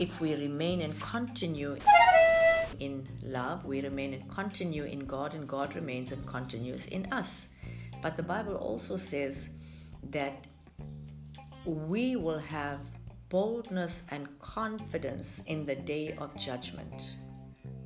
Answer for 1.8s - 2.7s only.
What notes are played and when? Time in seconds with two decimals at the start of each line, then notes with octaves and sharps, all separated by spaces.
1.87 G#5
1.93 F5
2.00 A#5
2.06 F#5
2.13 E5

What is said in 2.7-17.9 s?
in love, we remain and continue in God, and God remains and continues in us. But the Bible also says that we will have boldness and confidence in the day of judgment